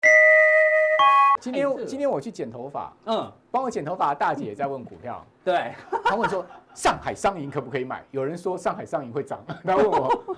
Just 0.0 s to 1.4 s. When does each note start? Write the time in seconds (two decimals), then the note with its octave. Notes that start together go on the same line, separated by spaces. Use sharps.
0.03 D#5 B6 C7
0.99 G#5 C#6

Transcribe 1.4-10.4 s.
今天今天我去剪头发，嗯，帮我剪头发的大姐也在问股票， 对，她问说上海商银可不可以买？有人说上海商银会涨，她问我，